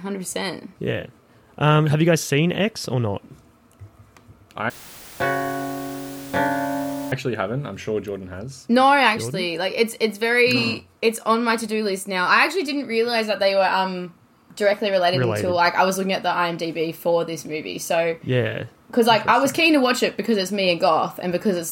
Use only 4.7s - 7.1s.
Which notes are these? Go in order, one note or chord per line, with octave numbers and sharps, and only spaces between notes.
C#3 F#4
C#3 D4